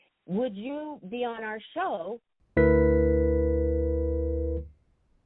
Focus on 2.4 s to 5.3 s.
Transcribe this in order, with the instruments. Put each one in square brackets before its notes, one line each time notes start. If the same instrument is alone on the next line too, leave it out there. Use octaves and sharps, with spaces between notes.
[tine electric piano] D2 E4 A#4 B4 B6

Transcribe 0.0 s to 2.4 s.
Would you be on our show